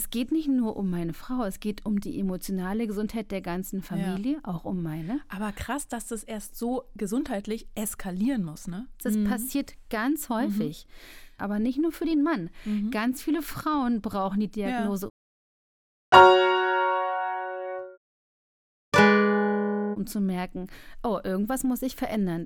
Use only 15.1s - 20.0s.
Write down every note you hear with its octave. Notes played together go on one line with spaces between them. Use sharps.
F#4 C#5 A#5 F6
G#3 B4 D5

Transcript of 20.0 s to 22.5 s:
um zu merken, oh, irgendwas muss ich verändern.